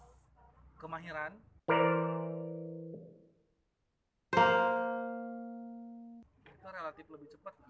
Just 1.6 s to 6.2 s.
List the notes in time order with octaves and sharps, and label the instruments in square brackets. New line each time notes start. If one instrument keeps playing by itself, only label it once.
[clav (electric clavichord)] E3 A#4 C5 D5 A#5
[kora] A#3 C5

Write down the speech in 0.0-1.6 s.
kemahiran